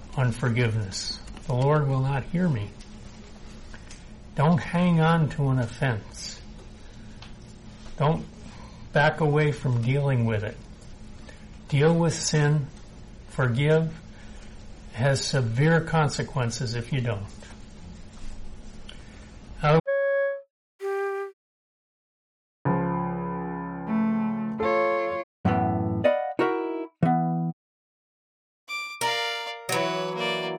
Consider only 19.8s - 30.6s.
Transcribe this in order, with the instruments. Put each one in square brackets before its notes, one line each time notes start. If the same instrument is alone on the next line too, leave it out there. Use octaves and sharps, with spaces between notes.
[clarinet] C#5
[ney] G4
[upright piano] C#2 F3
[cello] A3
[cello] F4 C#5 [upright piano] A4
[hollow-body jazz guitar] F#2 A2 E3 B3
D5 D#5 F5 F#5 B5
D#4 E4 F#4 A#4 E5
E3 B3
[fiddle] D6
[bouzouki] A#4 [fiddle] D5 F5
[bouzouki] E3 F#3 [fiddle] B4 C#5
[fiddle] A#3 D5